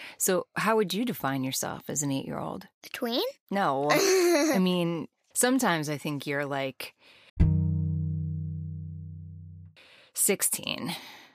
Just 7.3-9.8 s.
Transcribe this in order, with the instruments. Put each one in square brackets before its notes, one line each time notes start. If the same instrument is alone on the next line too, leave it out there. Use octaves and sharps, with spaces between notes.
[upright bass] F#2 D#3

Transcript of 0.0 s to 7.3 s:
So, how would you define yourself as an eight year old? A tween? No. I mean, sometimes I think you're like